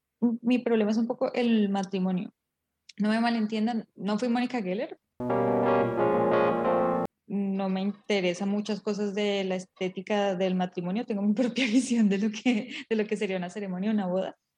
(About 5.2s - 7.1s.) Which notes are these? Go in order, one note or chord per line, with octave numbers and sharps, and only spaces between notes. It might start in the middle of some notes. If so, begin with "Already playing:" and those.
Already playing: B2
G3 A#3 C#4
B2
G3 A#3 C#4
A#2
F3 G#3 C#4
A#2
F3 G#3 C#4
A#2
F3 A3 C4
A#2